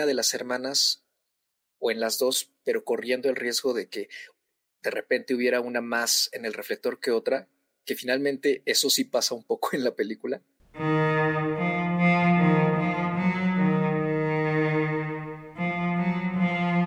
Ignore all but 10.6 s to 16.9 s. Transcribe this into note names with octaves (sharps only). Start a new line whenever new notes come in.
D#3
F3
F3
D#3
F3
F#3
D#3
D#3
F3
F#3
F3